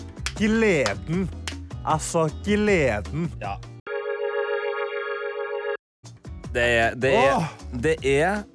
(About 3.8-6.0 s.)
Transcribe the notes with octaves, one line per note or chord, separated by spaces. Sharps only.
G#4 A#4 C#5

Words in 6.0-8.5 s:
Det er, det er, det er